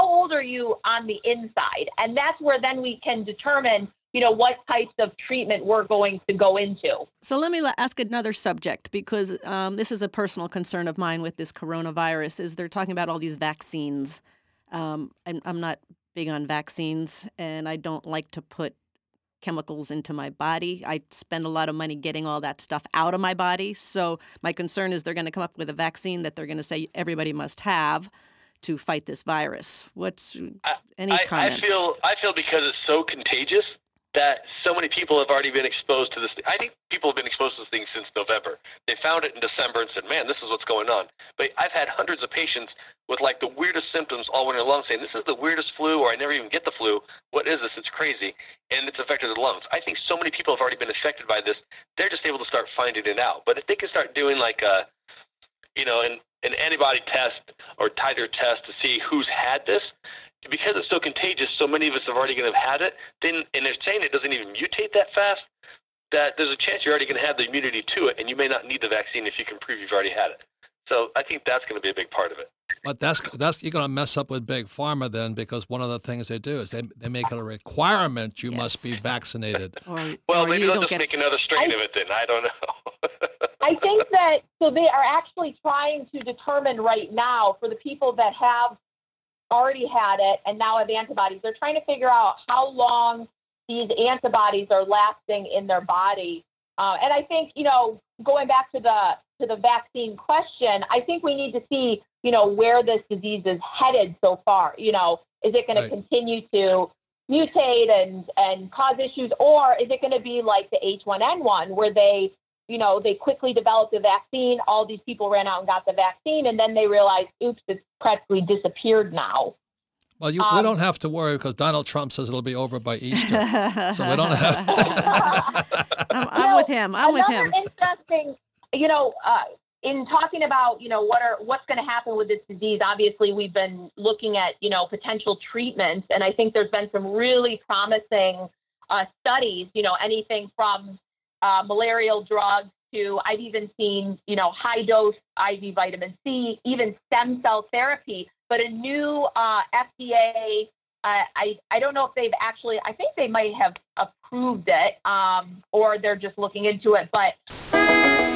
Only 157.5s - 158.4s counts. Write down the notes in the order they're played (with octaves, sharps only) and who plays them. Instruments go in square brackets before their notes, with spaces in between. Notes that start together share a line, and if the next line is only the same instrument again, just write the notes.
[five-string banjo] B3 E4 [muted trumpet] G#4
[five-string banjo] B3 E4
C#4 F#4
B3 E4